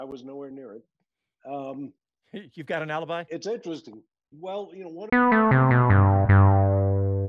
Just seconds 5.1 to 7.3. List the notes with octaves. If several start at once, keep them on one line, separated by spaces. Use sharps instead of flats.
B3
A3
C3
B2
G2
G2